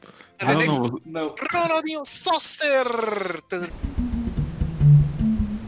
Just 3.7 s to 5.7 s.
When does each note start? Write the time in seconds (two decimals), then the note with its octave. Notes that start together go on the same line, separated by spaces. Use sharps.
3.83 C#4
3.98 B3
4.12 A#3
4.27 F#3
4.37 D#3
4.42 E3
4.61 E3
4.80 D3
5.00 E3
5.19 A3
5.39 G#3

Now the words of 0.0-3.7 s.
Não, não, Não, Ronaldinho Saucer.